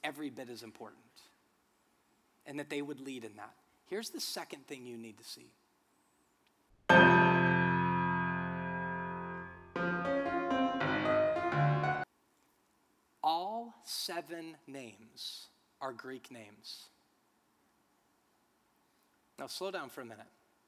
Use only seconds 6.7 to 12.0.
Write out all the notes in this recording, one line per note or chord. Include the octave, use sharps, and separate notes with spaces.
F2 C3 A5 G6 G7
F3
C#4
F4
C4
G#1
D#5
F4
D2
F#5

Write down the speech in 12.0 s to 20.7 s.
all seven names are Greek names. Now, slow down for a minute.